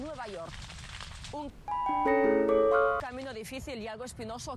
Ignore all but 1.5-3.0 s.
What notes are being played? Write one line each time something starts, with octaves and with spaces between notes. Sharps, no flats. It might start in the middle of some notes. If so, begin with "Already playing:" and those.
G#5 B5
D4 G5
C#4 A4 C#5 A#5 A#6 C#7
A3 E4 G#4
A4 C#5 D6
F5 C6 C#6 D#6 F6 F#6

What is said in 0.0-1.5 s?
Nueva York. Un